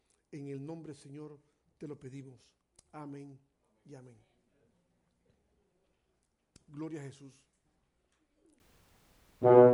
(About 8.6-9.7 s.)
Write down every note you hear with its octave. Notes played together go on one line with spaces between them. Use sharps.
B2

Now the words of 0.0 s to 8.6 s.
En el nombre, Señor, te lo pedimos. Amén y amén. Gloria a Jesús.